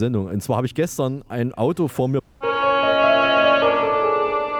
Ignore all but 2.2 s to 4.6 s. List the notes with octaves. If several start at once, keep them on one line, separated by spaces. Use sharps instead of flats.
C#4 A#4
C#5
D#5
E5
D#5
D5
D4 A#4
A4
G#4